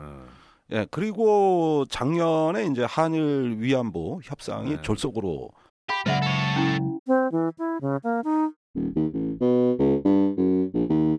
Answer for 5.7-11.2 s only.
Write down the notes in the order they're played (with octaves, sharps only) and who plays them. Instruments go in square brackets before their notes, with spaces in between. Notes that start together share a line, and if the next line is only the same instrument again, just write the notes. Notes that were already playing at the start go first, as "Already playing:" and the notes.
[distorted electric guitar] G4 [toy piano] F5 B5
[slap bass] C#3 F#3 G#3 [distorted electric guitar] F4 D5 [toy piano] C5 E5 F#5
[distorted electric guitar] A4 C#5
[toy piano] C#4 E4
[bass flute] C4
E3
E4
C#3
A#3
D#4
[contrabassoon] D#1
D#2
A1
B2
C#2
G2
F#2
A#1
D#2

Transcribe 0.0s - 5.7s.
어. 예, 그리고 작년에 이제 한일 위안부 협상이 졸속으로